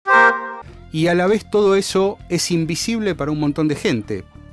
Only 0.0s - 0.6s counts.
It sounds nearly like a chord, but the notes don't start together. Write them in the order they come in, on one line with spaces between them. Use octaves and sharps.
G4 C5 A#4 A#3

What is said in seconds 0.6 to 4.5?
y a la vez todo eso es invisible para un montón de gente,